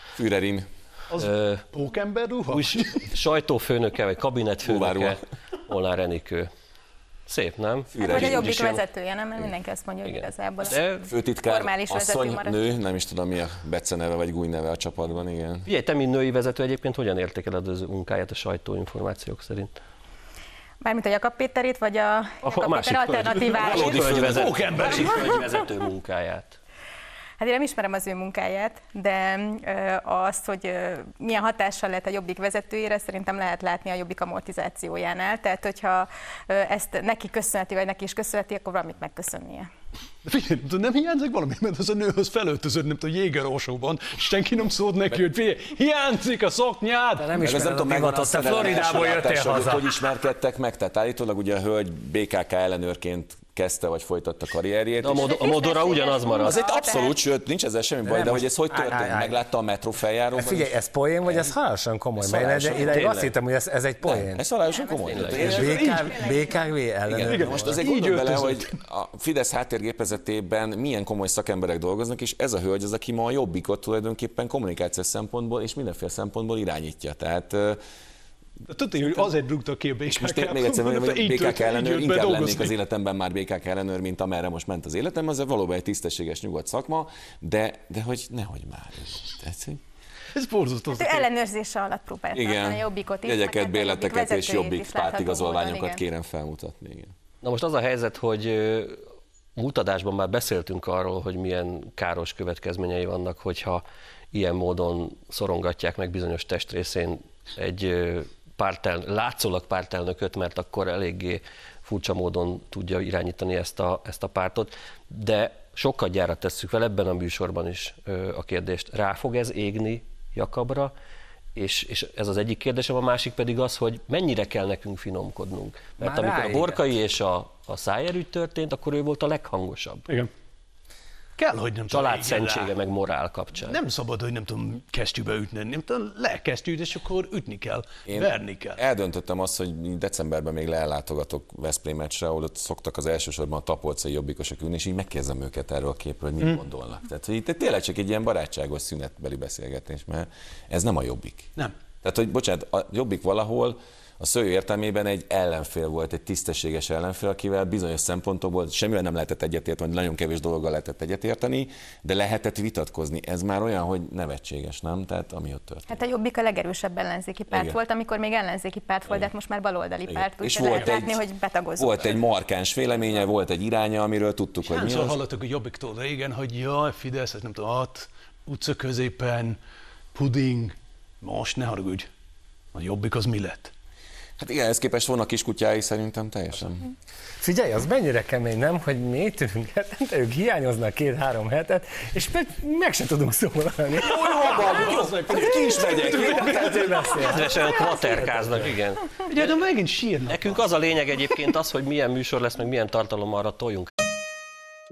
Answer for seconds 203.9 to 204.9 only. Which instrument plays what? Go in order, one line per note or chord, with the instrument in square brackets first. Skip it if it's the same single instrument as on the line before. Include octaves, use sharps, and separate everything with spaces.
[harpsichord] D#5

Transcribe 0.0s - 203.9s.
Fürerin. Az ö, pókember ruha? Új sajtófőnöke, vagy kabinetfőnöke, Molnár Enikő. Szép, nem? Hát, vagy a jobbik vezetője, nem? Mert mindenki azt mondja, hogy Igen. igazából De főtitkár, formális asszony, vezető nő, nem is tudom mi a Bece neve vagy Gúj neve a csapatban, igen. Figyelj, te, mint női vezető egyébként hogyan értékeled az munkáját a sajtóinformációk szerint? Mármint a Jakab Péterét, vagy a, a Jakab Péter alternatívát? A másik vezető munkáját. Hát én nem ismerem az ő munkáját, de azt, hogy milyen hatással lehet a Jobbik vezetőjére, szerintem lehet látni a Jobbik amortizációjánál. Tehát, hogyha ezt neki köszönheti, vagy neki is köszönheti, akkor valamit megköszönnie. Figyelj, nem hiányzik valami, mert az a nőhöz felöltözött, nem tudom, jégerósóban, senki nem szólt neki, hogy figyelj, hiányzik a szoknyád! De nem is nem tudom, megvan te Floridából jöttél haza. Hogy, hogy ismerkedtek meg, tehát állítólag ugye a hölgy BKK ellenőrként kezdte vagy folytatta karrierjét. De a, mod- a modora ugyanaz marad. Az egy abszolút, sőt, nincs ezzel semmi baj, de hogy ez hogy történt? Meglátta a metró feljáróban? Figyelj, ez poén, vagy ez halálosan komoly? Ez halálosan, ideig tényleg. azt hittem, hogy ez, ez egy poén. Ez halálosan komoly. BKV. Igen, most azért Így gondolj bele, hogy a Fidesz háttérgépezetében milyen komoly szakemberek dolgoznak, és ez a hölgy az, aki ma a jobbikot tulajdonképpen kommunikációs szempontból és mindenféle szempontból irányítja. Tehát ö, Tudni, hogy azért rúgtak ki a BKK. most én még egyszer mondom, hogy BKK így ellenőr, inkább lennék dolgozni. az életemben már BKK ellenőr, mint amerre most ment az életem, az valóban egy tisztességes, nyugodt szakma, de, de hogy nehogy már. Hogy Ez borzasztó. Ő ellenőrzése alatt próbált tartani a igen, jobbikot is. jegyeket, hát a béleteket Jobbik és jobbik pártigazolványokat igen. kérem felmutatni. Igen. Na most az a helyzet, hogy ö, múltadásban már beszéltünk arról, hogy milyen káros következményei vannak, hogyha ilyen módon szorongatják meg bizonyos testrészén egy pártel, látszólag pártelnököt, mert akkor eléggé furcsa módon tudja irányítani ezt a, ezt a pártot, de sokkal gyára tesszük fel ebben a műsorban is ö, a kérdést. Rá fog ez égni Jakabra, és, és ez az egyik kérdésem, a másik pedig az, hogy mennyire kell nekünk finomkodnunk. Mert Már amikor a ráégett. Borkai és a, a Szájer ügy történt, akkor ő volt a leghangosabb. Igen. Kell, hogy nem Család szentsége rá. meg morál kapcsán. Nem szabad, hogy nem tudom, kesztyűbe ütni. Nem tudom, le kesztyűt, és akkor ütni kell, Én verni kell. eldöntöttem azt, hogy decemberben még leellátogatok Veszprém meccsre, ahol ott szoktak az elsősorban a tapolcai jobbikosok ülni, és így megkérdezem őket erről a képről, hogy mit Hm. gondolnak. Tehát, hogy itt tényleg csak egy ilyen barátságos szünetbeli beszélgetés, mert ez nem a jobbik. Nem. Tehát, hogy bocsánat, a jobbik valahol a szó értelmében egy ellenfél volt, egy tisztességes ellenfél, akivel bizonyos szempontokból semmivel nem lehetett egyetérteni, vagy nagyon kevés dologgal lehetett egyetérteni, de lehetett vitatkozni. Ez már olyan, hogy nevetséges, nem? Tehát ami ott történt. Hát a Jobbik a legerősebb ellenzéki párt Igen. volt, amikor még ellenzéki párt volt, de hát most már baloldali Igen. párt, És volt lehet egy, látni, hogy betagozó. volt egy markáns véleménye, volt egy iránya, amiről tudtuk, hogy mi az. hallottuk a Jobbiktól régen, hogy jaj, Fidesz, ez nem tudom, hat, utca középen, puding, most ne haragudj. A Jobbik az mi lett? Hát igen, ehhez képest vannak kiskutyái szerintem teljesen. Figyelj, az mennyire kemény, nem? Hogy mi itt ülünk hetente, ők hiányoznak két-három hetet, és meg, meg se tudunk szólalni. Ki is megyek, Tehát ő beszél. Rendesen kvaterkáznak, igen. Ugye, de megint sírnak. Nekünk az a lényeg egyébként az, hogy milyen műsor lesz, meg milyen tartalom arra toljunk